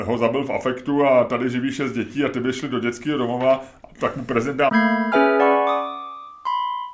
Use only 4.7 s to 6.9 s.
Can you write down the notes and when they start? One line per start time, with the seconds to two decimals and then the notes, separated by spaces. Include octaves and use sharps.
4.71 A3 A#3 B5 G6 G#6 C7
5.12 C#4 G#4 B4 E5 G#5 F6
5.40 D5 F#5 G#5 B5 C#6
5.67 D6 D#6
6.45 B5 C6